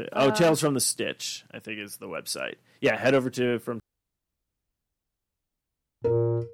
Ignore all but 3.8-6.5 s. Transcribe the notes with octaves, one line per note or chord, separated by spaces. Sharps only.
A#2 A#4